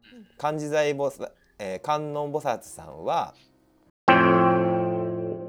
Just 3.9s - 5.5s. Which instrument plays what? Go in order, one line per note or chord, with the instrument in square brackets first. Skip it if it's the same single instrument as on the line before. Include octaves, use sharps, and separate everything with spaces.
[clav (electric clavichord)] F2 A2 C4 C#5 G5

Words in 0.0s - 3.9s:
漢字財菩薩、えー観音菩薩さんは、